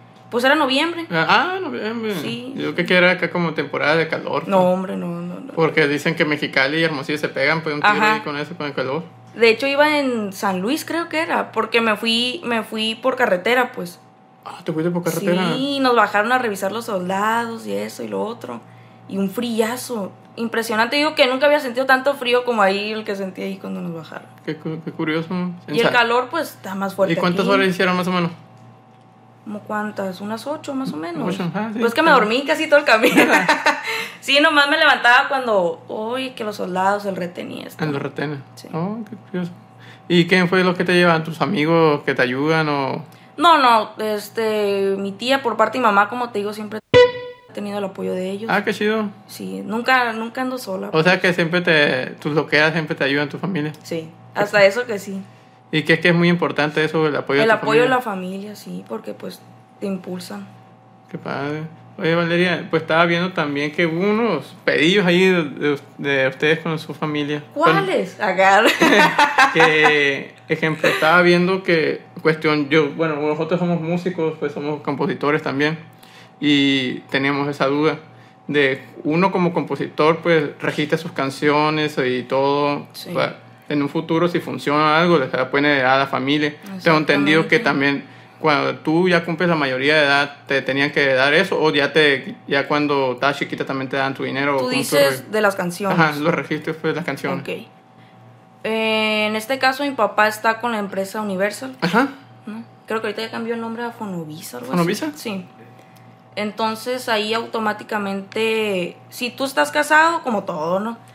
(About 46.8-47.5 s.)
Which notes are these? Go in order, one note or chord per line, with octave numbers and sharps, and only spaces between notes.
B4